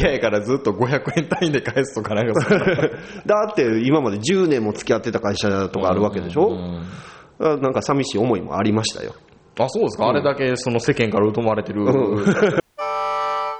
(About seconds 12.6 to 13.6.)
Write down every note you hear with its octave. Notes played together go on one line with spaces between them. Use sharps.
A4 D5 G5 B5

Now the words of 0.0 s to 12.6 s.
嫌やからずっと500円単位で返すとかなんか だって今まで10年も付き合ってた会社とかあるわけでしょ、うんあなんか寂しい思いもありましたよ。あ、そうですか、あれだけその世間から疎まれてる、